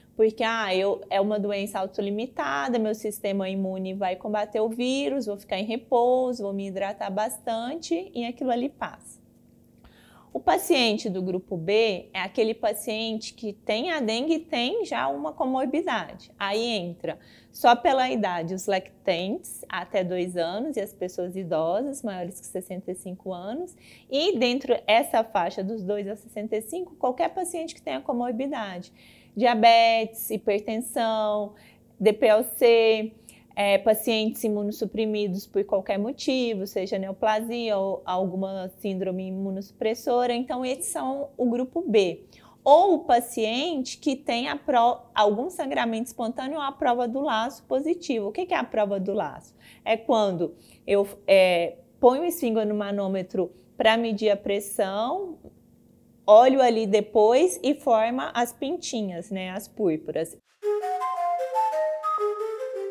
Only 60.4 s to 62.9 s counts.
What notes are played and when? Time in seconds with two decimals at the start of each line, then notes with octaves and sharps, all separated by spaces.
60.63 G#4
60.82 F#5
61.01 C6
61.16 F5
61.39 C5
61.54 A5
61.72 D#5
62.04 D#6
62.19 G#4
62.39 A4
62.59 C5
62.75 G4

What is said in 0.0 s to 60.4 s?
Porque ah, eu, é uma doença autolimitada, meu sistema imune vai combater o vírus, vou ficar em repouso, vou me hidratar bastante e aquilo ali passa. O paciente do grupo B é aquele paciente que tem a dengue e tem já uma comorbidade. Aí entra só pela idade os lactentes até 2 anos e as pessoas idosas maiores que 65 anos. E dentro dessa faixa dos 2 a 65, qualquer paciente que tenha comorbidade. Diabetes, hipertensão, DPLC, é, pacientes imunossuprimidos por qualquer motivo, seja neoplasia ou alguma síndrome imunossupressora. Então, esses são o grupo B. Ou o paciente que tem pro, algum sangramento espontâneo ou a prova do laço positivo. O que é a prova do laço? É quando eu é, ponho o manômetro para medir a pressão, olho ali depois e forma as pintinhas, né, as púrpuras.